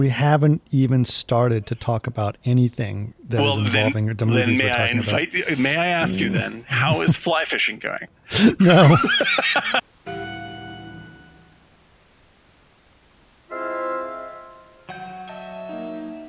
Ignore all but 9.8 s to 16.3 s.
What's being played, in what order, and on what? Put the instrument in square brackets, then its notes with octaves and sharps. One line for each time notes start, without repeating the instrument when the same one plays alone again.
[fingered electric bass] C#2 A2 G3 [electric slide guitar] E3 [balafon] G4 F5 [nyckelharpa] F#5
[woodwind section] G#3 C4 E4 F4 E5 F5
[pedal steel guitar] F#3 F#5 G6
[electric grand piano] D#5 A5 [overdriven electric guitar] E5
[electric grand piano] A#3 D#4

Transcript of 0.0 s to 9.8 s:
We haven't even started to talk about anything that is well, involving then, the movies then may I invite you, may I ask you then how is fly fishing going? No,